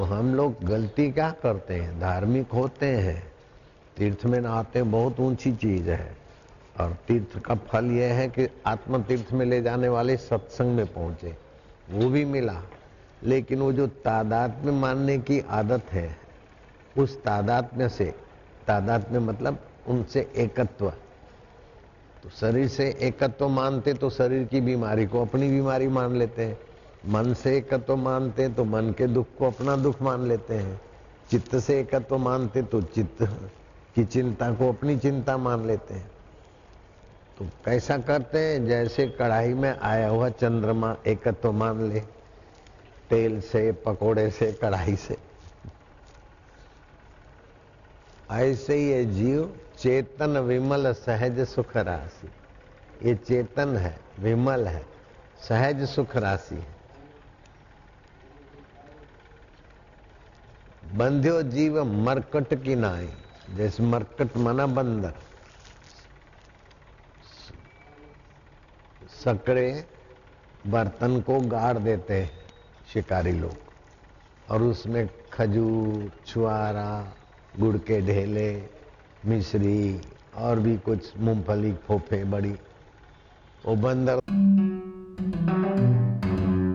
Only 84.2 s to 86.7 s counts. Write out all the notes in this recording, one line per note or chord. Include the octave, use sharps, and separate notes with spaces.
G3
F#3
F#3
E3
F#3
G3
B2
G2
F#2
F#2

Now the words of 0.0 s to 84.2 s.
हम लोग गलती क्या करते हैं? धार्मिक होते हैं, तीर्थ में नहाते बहुत ऊँची चीज़ है। और तीर्थ का फल यह है कि आत्म तीर्थ में ले जाने वाले सत्संग में पहुँचे, वो भी मिला। लेकिन वो जो तादाद में मानने की आदत है, उस तादाद में से तादाद में मतलब उनसे एकत्व। तो शरीर से एकत्व तो मानते तो शरीर की बीमारी को अपनी बीमारी मान लेते हैं। मन से एकत्व तो मानते तो मन के दुख को अपना दुख मान लेते हैं। चित्त से एकत्व तो मानते तो चित्त की चिंता को अपनी चिंता मान लेते हैं। तो कैसा करते हैं? जैसे कढ़ाई में आया हुआ चंद्रमा एकत्व तो मान ले, तेल से, पकोड़े से, कढ़ाई से। ऐसे ये जीव। चेतन विमल सहज सुख राशि। ये चेतन है, विमल है, सहज सुख राशि है। बंध्यो जीव मरकट की नाई, जैसे मरकट माना बंदर। सकड़े बर्तन को गाड़ देते हैं, शिकारी लोग। और उसमें खजूर, छुआरा, गुड़ के ढेले मिश्री और भी कुछ मूंगफली फोफे बड़ी। वो बंदर